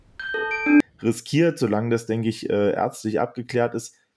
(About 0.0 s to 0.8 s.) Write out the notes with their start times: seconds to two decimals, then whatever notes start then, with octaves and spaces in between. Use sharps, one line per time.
0.20 G6
0.34 A4
0.51 D7
0.66 D4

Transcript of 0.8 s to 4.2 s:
riskiert, solange das, denke ich, äh, ärztlich abgeklärt ist,